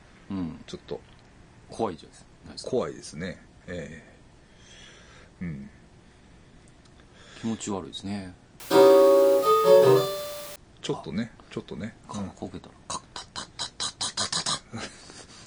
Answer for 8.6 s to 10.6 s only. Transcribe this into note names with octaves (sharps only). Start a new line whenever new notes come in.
B3 C#4 D#4 E4 F#4 G4
A4 D#5
F#3 A4
C3 D#3 B3
D5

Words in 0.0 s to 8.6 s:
うん。ちょっと怖いじゃないですか。怖いですね。ええー、うん。気持ち悪いですね。